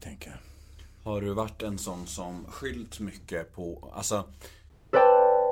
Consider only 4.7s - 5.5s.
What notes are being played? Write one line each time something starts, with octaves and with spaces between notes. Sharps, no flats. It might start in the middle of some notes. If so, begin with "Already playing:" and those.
A4 B4 C5 D5 G5 A5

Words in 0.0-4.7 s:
tänka. Har du varit en sån som skylt mycket på, alltså